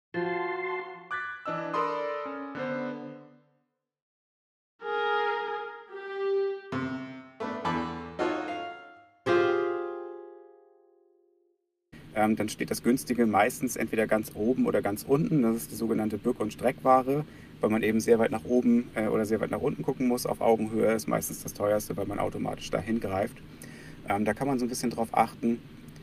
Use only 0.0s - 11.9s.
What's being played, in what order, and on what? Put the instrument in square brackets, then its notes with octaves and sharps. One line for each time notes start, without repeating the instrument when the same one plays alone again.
[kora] F3 [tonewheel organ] F#4 A5 C6
[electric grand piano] D6 F#6 G#6 A6 B6
E3 D4 D#5 E6
A4 A#4 D5 B5 C6 D#6
C#4
D3 B3 C5
[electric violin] G#4 A#4
[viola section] G4
[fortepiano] C3
A3 B3 D4
E2 E3 A4 B5 D6
D#4 F4 F#4 A4 C#5
F5
[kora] F4 G4 G#4 C5